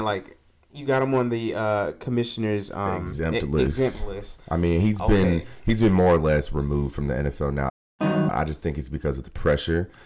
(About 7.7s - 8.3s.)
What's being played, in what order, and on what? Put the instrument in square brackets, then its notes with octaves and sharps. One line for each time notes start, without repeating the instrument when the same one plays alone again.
[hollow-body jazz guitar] G2 D#3 F#3 D#4